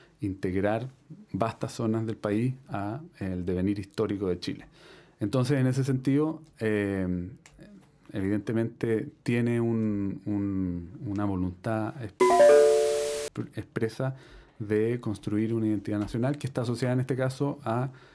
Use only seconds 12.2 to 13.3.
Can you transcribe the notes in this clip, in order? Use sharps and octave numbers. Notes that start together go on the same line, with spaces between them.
F#4
F5
D5
A4